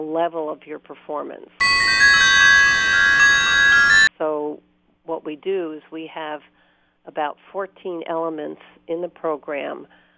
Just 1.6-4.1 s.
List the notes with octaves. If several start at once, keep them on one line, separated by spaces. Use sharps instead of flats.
C#6 B6
A#6
G6
G#6
E6
G6
D6 G6
D6
F6
D6 G#6
D6
F6
A6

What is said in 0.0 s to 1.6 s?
level of your performance.